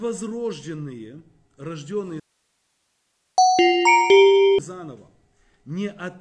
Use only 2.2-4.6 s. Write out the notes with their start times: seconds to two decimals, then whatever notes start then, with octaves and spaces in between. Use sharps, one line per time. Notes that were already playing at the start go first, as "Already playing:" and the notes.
3.38 F#5
3.59 F4
3.85 A#5 C#7 D7
4.10 G4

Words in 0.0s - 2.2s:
возрожденные, рожденные